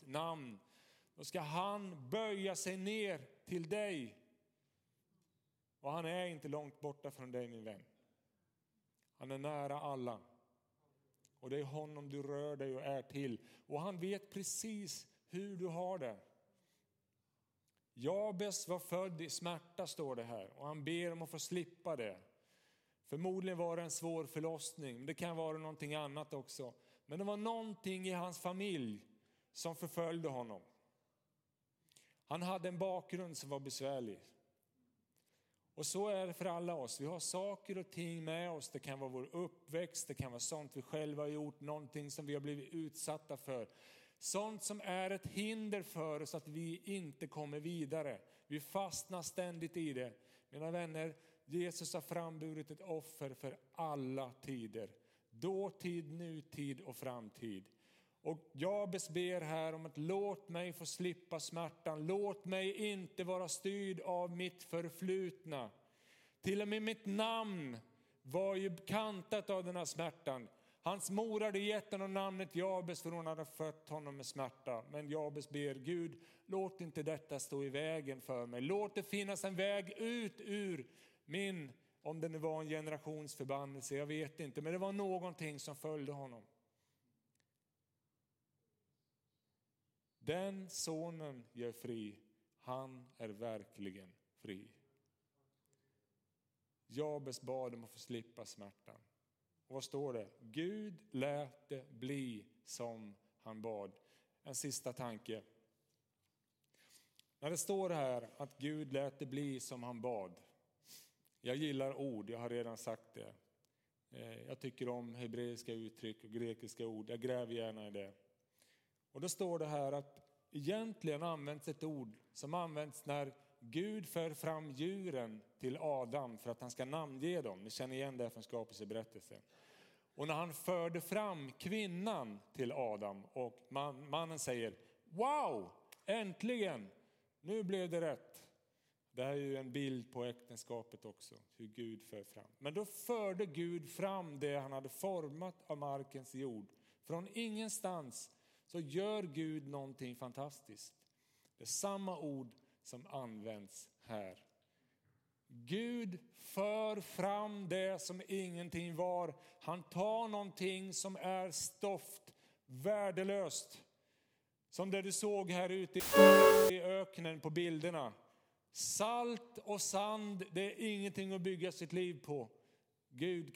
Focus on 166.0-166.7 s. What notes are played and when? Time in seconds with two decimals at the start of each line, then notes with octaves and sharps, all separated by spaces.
166.14 G3 D4 A4 C#5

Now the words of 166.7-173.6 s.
i öknen på bilderna. Salt och sand, det är ingenting att bygga sitt liv på. Gud